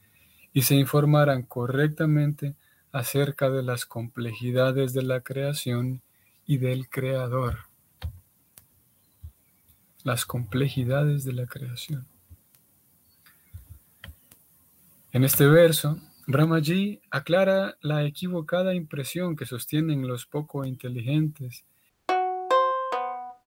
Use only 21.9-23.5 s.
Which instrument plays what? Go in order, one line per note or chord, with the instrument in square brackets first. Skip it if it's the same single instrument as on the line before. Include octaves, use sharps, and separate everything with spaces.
[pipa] F#4
C5
B3